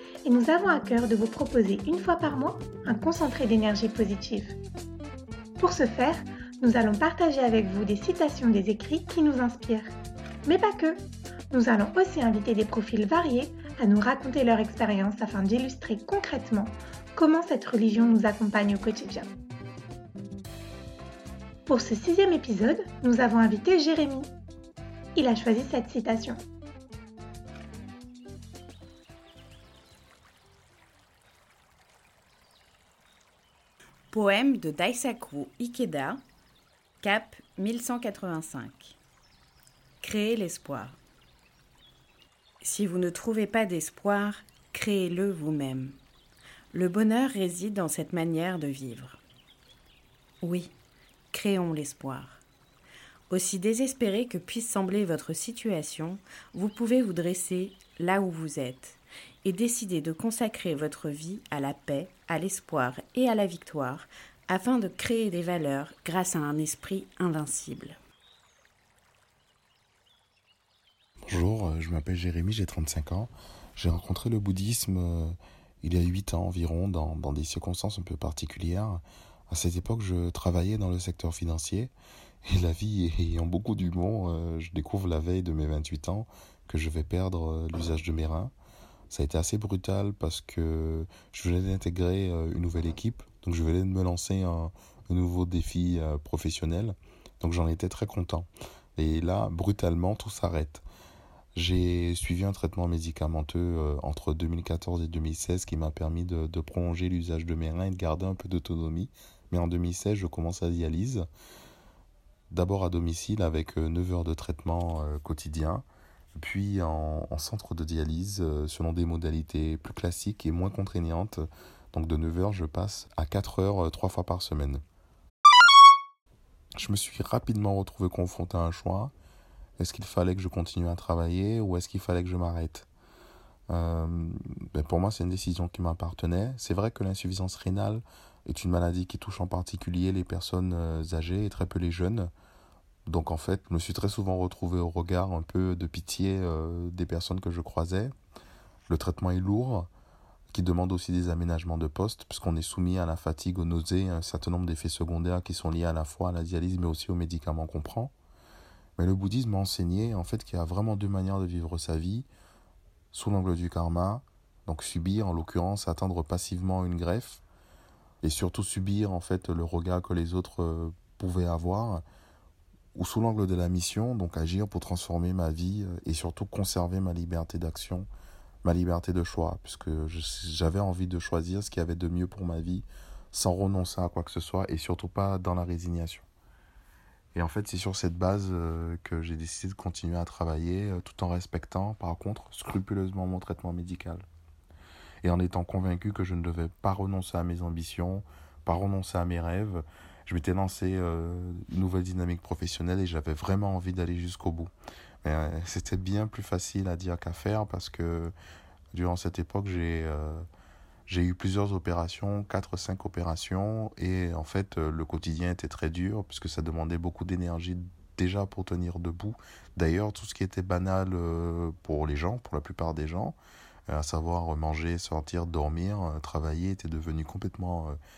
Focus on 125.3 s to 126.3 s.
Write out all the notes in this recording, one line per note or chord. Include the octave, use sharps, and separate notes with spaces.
D6
B5
F6
C#6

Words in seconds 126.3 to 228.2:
Je me suis rapidement retrouvé confronté à un choix est-ce qu'il fallait que je continue à travailler ou est-ce qu'il fallait que je m'arrête euh, ben Pour moi, c'est une décision qui m'appartenait. C'est vrai que l'insuffisance rénale est une maladie qui touche en particulier les personnes euh, âgées et très peu les jeunes. Donc en fait, je me suis très souvent retrouvé au regard un peu de pitié euh, des personnes que je croisais. Le traitement est lourd, qui demande aussi des aménagements de poste, puisqu'on est soumis à la fatigue, aux nausées, un certain nombre d'effets secondaires qui sont liés à la fois à la dialyse, mais aussi aux médicaments qu'on prend. Mais le bouddhisme m'a enseigné en fait qu'il y a vraiment deux manières de vivre sa vie sous l'angle du karma, donc subir en l'occurrence attendre passivement une greffe et surtout subir en fait le regard que les autres euh, pouvaient avoir ou sous l'angle de la mission, donc agir pour transformer ma vie euh, et surtout conserver ma liberté d'action, ma liberté de choix, puisque j'avais envie de choisir ce qui avait de mieux pour ma vie sans renoncer à quoi que ce soit et surtout pas dans la résignation. Et en fait, c'est sur cette base euh, que j'ai décidé de continuer à travailler euh, tout en respectant, par contre, scrupuleusement mon traitement médical. Et en étant convaincu que je ne devais pas renoncer à mes ambitions, pas renoncer à mes rêves, je m'étais lancé euh, une nouvelle dynamique professionnelle et j'avais vraiment envie d'aller jusqu'au bout. Mais c'était bien plus facile à dire qu'à faire parce que durant cette époque, j'ai j'ai eu plusieurs opérations, 4 cinq opérations, et en fait euh, le quotidien était très dur puisque ça demandait beaucoup d'énergie déjà pour tenir debout. D'ailleurs, tout ce qui était banal euh, pour les gens, pour la plupart des gens, euh, à savoir manger, sortir, dormir, travailler, était devenu complètement